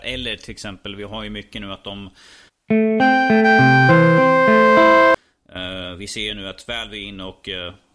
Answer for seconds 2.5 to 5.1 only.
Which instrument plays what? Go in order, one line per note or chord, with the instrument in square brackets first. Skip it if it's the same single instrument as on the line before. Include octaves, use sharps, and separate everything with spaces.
[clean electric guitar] A3
[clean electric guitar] C4 [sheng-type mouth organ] G5
[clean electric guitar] A3
[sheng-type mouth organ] G5
[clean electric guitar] C3
[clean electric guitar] E3 [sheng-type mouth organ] C5
[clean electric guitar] C4
A3
E4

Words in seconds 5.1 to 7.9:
Uh, vi ser nu att Valve är inne och uh,